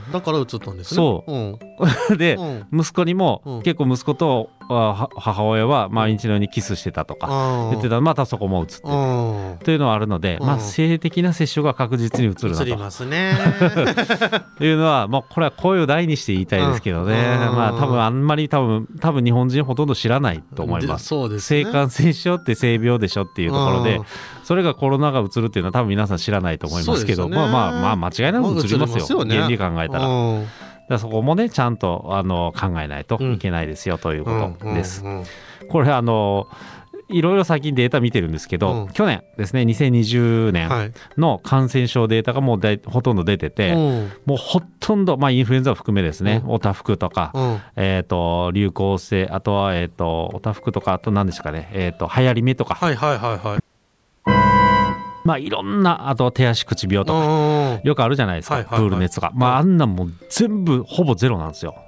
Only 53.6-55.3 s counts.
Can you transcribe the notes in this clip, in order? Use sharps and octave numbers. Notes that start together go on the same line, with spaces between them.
C2 G#2 E3 B4 C5 B5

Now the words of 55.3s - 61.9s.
まあいろんな、あと手足口病とか、うんよくあるじゃないですか、はいはいはいプール熱とか。まああんなんもう全部ほぼゼロなんですよ。